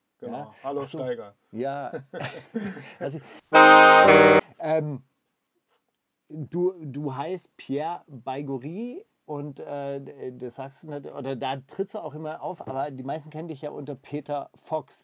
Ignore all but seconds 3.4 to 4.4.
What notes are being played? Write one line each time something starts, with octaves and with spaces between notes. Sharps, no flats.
D#3 G#3 C4 D#4
G2 D#3 F#3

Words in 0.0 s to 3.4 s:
Genau. Ja? Hallo Ach so. Steiger. Ja. also,